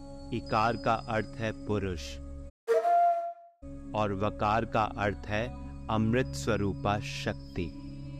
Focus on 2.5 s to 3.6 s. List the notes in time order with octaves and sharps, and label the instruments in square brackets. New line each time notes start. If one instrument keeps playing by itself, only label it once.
[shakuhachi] A#4
E5
F5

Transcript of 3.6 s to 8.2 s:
और वकार का अर्थ है अमृत स्वरूपा शक्ति।